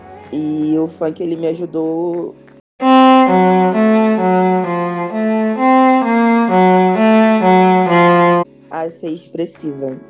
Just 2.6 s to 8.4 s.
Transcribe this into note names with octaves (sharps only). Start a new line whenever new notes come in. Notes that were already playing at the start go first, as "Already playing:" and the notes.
C4
F#3
A3
F#3
F3
A3
C4
A#3
F#3
A3
F#3
F3